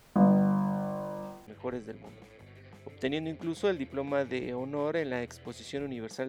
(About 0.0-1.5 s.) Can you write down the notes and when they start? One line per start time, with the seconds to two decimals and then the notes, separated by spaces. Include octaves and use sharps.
0.16 G1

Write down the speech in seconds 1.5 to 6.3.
mejores del mundo, obteniendo incluso el diploma de honor en la Exposición Universal